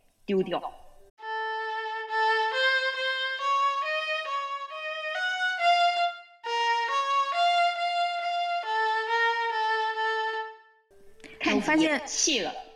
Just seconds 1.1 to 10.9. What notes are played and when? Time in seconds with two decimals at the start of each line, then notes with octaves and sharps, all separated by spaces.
1.21 A4
2.09 A4
2.53 C5
2.96 C5
3.41 C#5
3.84 D#5
4.27 C#5
4.72 D#5
5.14 F#5
5.59 F5
6.46 A#4
6.90 C#5
7.34 F5
7.78 F5
8.21 F5
8.65 A4
9.09 A#4
9.52 A4
9.95 A4